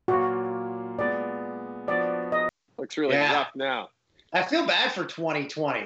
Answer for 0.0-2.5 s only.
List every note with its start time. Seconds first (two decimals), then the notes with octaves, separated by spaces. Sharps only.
0.08 A#2 F#3 A#3 F4 F#4
0.98 A#2 G#3 B3 D5
1.87 F3 B3 D4 F#4 D5
2.32 D#5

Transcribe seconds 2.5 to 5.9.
looks really Yeah. rough now. I feel bad for 2020.